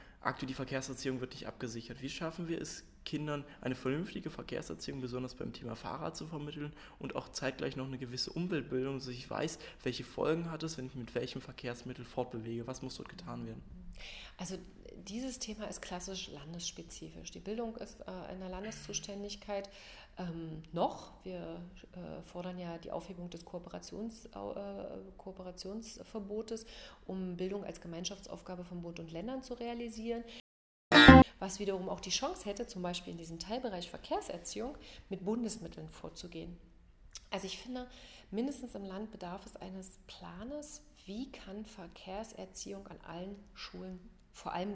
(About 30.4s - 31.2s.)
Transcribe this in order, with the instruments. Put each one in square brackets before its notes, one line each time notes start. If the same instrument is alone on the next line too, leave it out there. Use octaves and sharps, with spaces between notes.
[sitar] A#2 D4
[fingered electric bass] E2 [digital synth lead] C4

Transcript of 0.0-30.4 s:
aktuell die Verkehrserziehung wird nicht abgesichert. Wie schaffen wir es, Kindern eine vernünftige Verkehrserziehung, besonders beim Thema Fahrrad zu vermitteln und auch zeitgleich noch eine gewisse Umweltbildung, dass ich weiß, welche Folgen hat es, wenn ich mit welchem Verkehrsmittel fortbewege, was muss dort getan werden. Also dieses Thema ist klassisch landesspezifisch. Die Bildung ist äh, in der Landeszuständigkeit ähm, noch. Wir äh, fordern ja die Aufhebung des Kooperations, äh, Kooperationsverbotes, um Bildung als Gemeinschaftsaufgabe von Bund und Ländern zu realisieren,